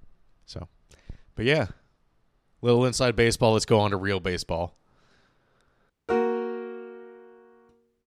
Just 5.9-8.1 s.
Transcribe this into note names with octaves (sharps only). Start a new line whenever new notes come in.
A#3 F#4 A#4